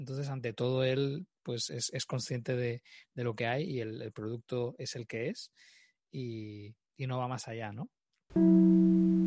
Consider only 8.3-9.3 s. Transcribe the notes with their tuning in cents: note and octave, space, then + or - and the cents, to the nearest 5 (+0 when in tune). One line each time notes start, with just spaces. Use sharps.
F#3 +0 E4 -10